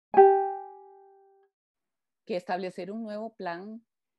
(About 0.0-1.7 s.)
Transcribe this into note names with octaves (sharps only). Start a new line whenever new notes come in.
G4 G#5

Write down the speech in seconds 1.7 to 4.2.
establecer un nuevo plan